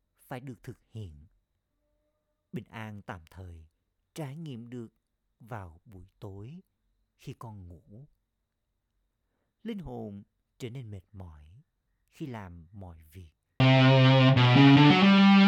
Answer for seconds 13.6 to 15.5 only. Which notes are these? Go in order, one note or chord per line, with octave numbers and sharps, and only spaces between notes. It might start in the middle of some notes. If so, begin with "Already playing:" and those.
Already playing: C3
B2
C#3
D3
F#3
G3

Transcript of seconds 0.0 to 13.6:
phải được thực hiện. Bình an tạm thời trải nghiệm được vào buổi tối khi con ngủ. Linh hồn trở nên mệt mỏi khi làm mọi việc